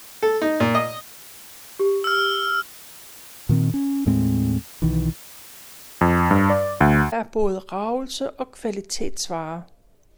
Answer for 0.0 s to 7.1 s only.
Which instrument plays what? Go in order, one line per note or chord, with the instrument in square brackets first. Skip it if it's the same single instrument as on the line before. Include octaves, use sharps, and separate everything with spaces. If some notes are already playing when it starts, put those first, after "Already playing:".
[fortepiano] A4
D#4
A#2
D#5
[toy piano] G4
[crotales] E6 F6
[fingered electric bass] A#2 D#3 C4
C#4
D#2 A2 G#3 C4
B1 D#3 E3
[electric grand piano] F2
G2
D5
D2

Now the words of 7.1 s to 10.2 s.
er både ravelse og kvalitetsvarer.